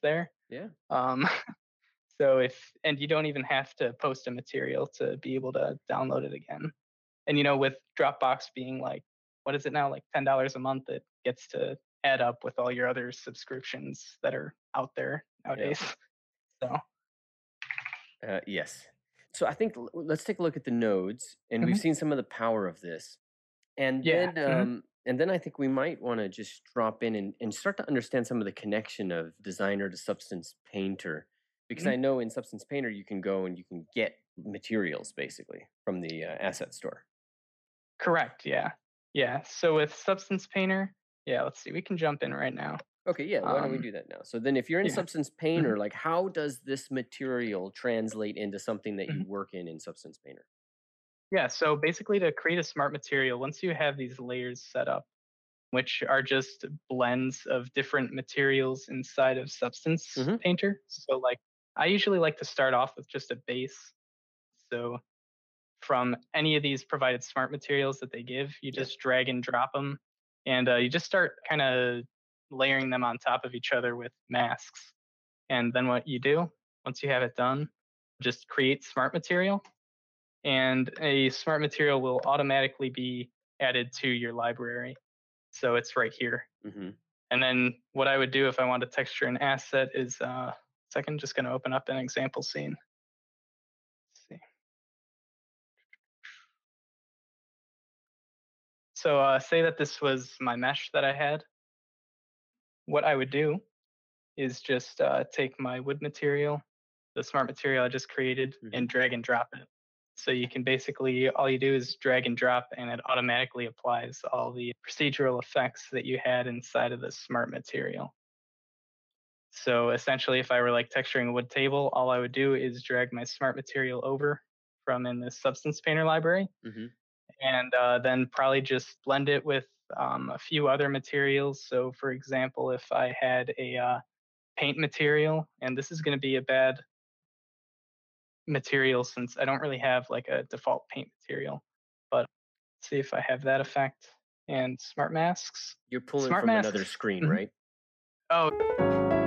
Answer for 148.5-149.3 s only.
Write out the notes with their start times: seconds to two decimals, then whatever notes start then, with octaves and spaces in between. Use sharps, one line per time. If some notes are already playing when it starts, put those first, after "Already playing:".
148.51 G#4
148.60 A4
148.70 B4
148.78 G#1 G#2 F#3 C#4 C#5
149.11 E4 E5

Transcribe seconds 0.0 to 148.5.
there. Yeah. Um, so if and you don't even have to post a material to be able to download it again. And you know, with Dropbox being like, what is it now, like ten dollars a month, it gets to add up with all your other subscriptions that are out there nowadays. Yeah. So, uh, yes. So I think let's take a look at the nodes, and mm-hmm. we've seen some of the power of this, and yeah. then mm-hmm. um, mm-hmm. and then I think we might want to just drop in and, and start to understand some of the connection of designer to substance painter, because mm-hmm. I know in Substance Painter you can go and you can get materials basically from the uh, asset store. Correct. Yeah. Yeah. So with Substance Painter, yeah, let's see. We can jump in right now. Okay, yeah, why don't we um, do that now? So then if you're in yeah. Substance Painter, mm-hmm. like how does this material translate into something that you mm-hmm. work in in Substance Painter? Yeah, so basically to create a smart material, once you have these layers set up, which are just blends of different materials inside of Substance mm-hmm. Painter. So like I usually like to start off with just a base. So from any of these provided smart materials that they give, you just drag and drop them and uh, you just start kind of layering them on top of each other with masks. And then what you do, once you have it done, just create smart material. And a smart material will automatically be added to your library. So it's right here. Mm-hmm. And then what I would do if I want to texture an asset is, uh, second, just going to open up an example scene. So uh, say that this was my mesh that I had. What I would do is just uh, take my wood material, the smart material I just created, mm-hmm. and drag and drop it. So you can basically, all you do is drag and drop, and it automatically applies all the procedural effects that you had inside of the smart material. So essentially, if I were like texturing a wood table, all I would do is drag my smart material over from in the substance painter library. Mm-hmm and uh, then probably just blend it with um, a few other materials. So, for example, if I had a uh, paint material, and this is going to be a bad material since I don't really have like a default paint material, but see if I have that effect and smart masks. You're pulling smart from masks. another screen, mm-hmm. right? Oh